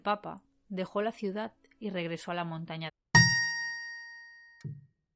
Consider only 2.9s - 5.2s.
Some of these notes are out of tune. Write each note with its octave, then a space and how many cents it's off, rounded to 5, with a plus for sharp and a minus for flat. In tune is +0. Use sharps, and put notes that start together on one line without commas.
A#5 +0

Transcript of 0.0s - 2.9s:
Papa, dejó la ciudad y regresó a la montaña